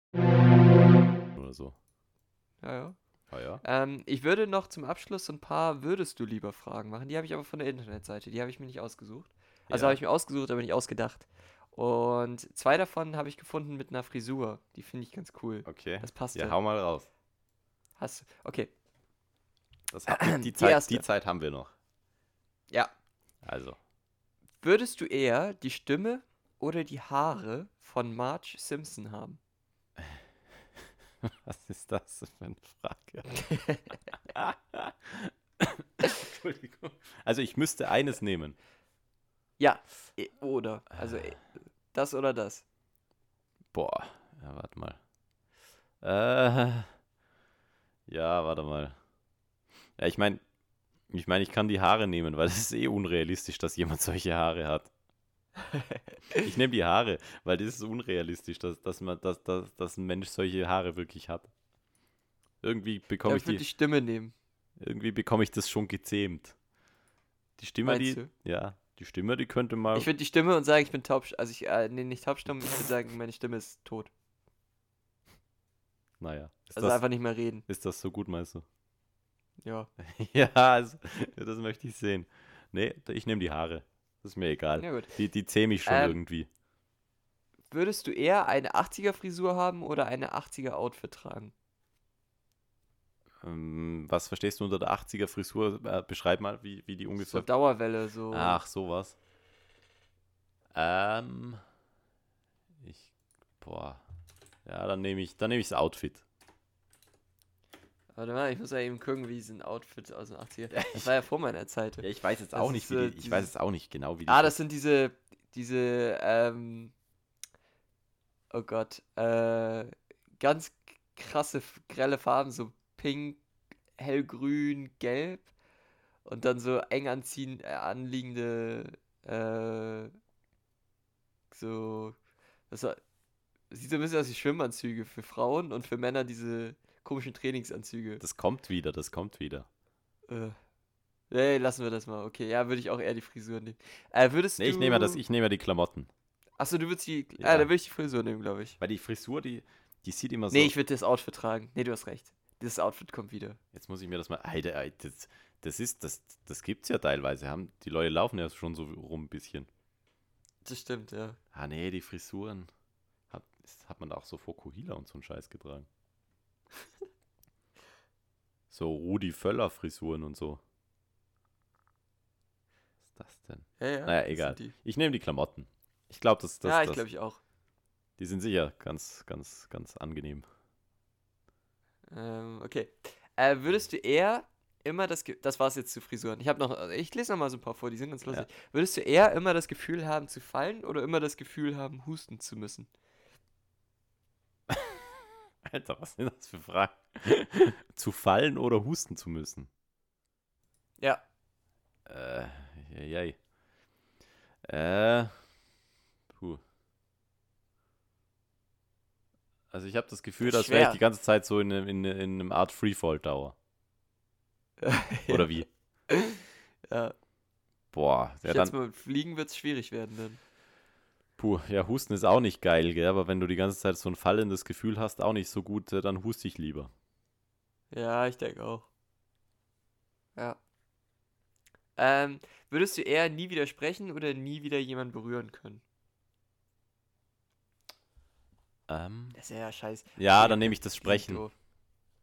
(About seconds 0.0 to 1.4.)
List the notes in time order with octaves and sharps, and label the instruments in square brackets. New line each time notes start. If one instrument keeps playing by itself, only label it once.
[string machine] B2 F3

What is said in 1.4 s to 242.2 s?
oder so. Ja, ja. Ah ja. Ähm, ich würde noch zum Abschluss so ein paar Würdest du lieber Fragen machen. Die habe ich aber von der Internetseite. Die habe ich mir nicht ausgesucht. Also Ja. habe ich mir ausgesucht, aber nicht ausgedacht. Und zwei davon habe ich gefunden mit einer Frisur. Die finde ich ganz cool. Okay. Das passt Ja, ja. hau mal raus. Hast du. Okay. Das, ha- die, Zeit, die Zeit haben wir noch. Ja. Also, Würdest du eher die Stimme oder die Haare von Marge Simpson haben? was ist das für eine Frage? Entschuldigung. Also, ich müsste eines nehmen. Ja. eh, Oder. Also eh, das oder das. Boah, ja, warte mal. Äh, ja, warte mal. Ja, ich meine, ich meine, ich kann die Haare nehmen, weil es ist eh unrealistisch, dass jemand solche Haare hat. Ich nehme die Haare, weil das ist unrealistisch, dass, dass, man, dass, dass, dass ein Mensch solche Haare wirklich hat. Irgendwie Ja, bekomme ich die, die Stimme nehmen. irgendwie bekomme ich das schon gezähmt. Die Stimme, Meinst die, du? ja, die Stimme, die könnte mal. Ich würde die Stimme und sagen, ich bin taub. Also ich, äh, nee, nicht taubstumm, ich würde sagen, meine Stimme ist tot. naja, Also das, einfach nicht mehr reden. ist das so gut, meinst du? Ja. Ja, also, ja, das möchte ich sehen. Nee, ich nehme die Haare. Das ist mir egal. Ja, gut. Die, die zähme ich schon Ähm, irgendwie. Würdest du eher eine 80er Frisur haben oder eine 80er Outfit tragen? Ähm, was verstehst du unter der 80er Frisur? Äh, beschreib mal, wie, wie die So ungefähr. Dauerwelle, so. Ach, sowas. Ähm. Ich. Boah. Ja, dann nehme ich, dann nehme ich das Outfit. Warte mal, ich muss ja eben gucken, wie ein Outfit aus den 80er. Das war ja vor meiner Zeit. Ja, ich weiß jetzt Das auch nicht, wie die, ich weiß jetzt auch nicht genau, wie die. Ah, das sind diese, diese, ähm, oh Gott, äh, ganz krasse, grelle Farben, so pink, hellgrün, gelb und dann so eng anziehen, äh, anliegende, äh, so, das war, sieht so ein bisschen aus wie Schwimmanzüge für Frauen und für Männer diese komischen Trainingsanzüge. das kommt wieder, das kommt wieder. Äh, nee, lassen wir das mal. Okay, ja, würde ich auch eher die Frisur nehmen. Äh, würdest Nee, du... ich nehme ja das, ich nehme ja die Klamotten. Achso, du würdest die. Ja. Ah, dann würde ich die Frisur nehmen, glaube ich. Weil die Frisur, die, die sieht immer so. Nee, ich würde das Outfit tragen. Nee, du hast recht. Dieses Outfit kommt wieder. Jetzt muss ich mir das mal. Alter, Alter, das, das ist, das, das gibt's ja teilweise. Haben, die Leute laufen ja schon so rum ein bisschen. Das stimmt, ja. Ah, nee, die Frisuren. Hat, ist, hat man da auch so Fokuhila und so einen Scheiß getragen. so Rudi Völler Frisuren und so. Was ist das denn? Ja, ja. naja, das egal. Ich nehme die Klamotten. Ich glaube, das, das, ja, ich das, glaube ich auch. die sind sicher ganz, ganz, ganz angenehm. Ähm, okay. Äh, würdest du eher immer das. Ge das war's jetzt zu Frisuren. Ich habe noch. also Ich lese noch mal so ein paar vor, die sind ganz lustig. Würdest du eher immer das Gefühl haben zu fallen oder immer das Gefühl haben, husten zu müssen? Alter, was sind das für Fragen? zu fallen oder husten zu müssen? Ja. Äh, jei. Äh, puh. Also ich habe das Gefühl, dass wäre ich die ganze Zeit so in, einem- in, in einem Art Freefall-Dauer. Oder wie? ja. Boah, Ich ja schätze dann, mal, mit Fliegen wird es schwierig werden dann. Puh, ja, Husten ist auch nicht geil, gell? Aber wenn du die ganze Zeit so ein fallendes Gefühl hast, auch nicht so gut, äh, dann huste ich lieber. Ja, ich denke auch. Ja. Ähm, würdest du eher nie widersprechen oder nie wieder jemanden berühren können? Ähm, Das ist ja scheiße. ja, dann nehme ich das Sprechen.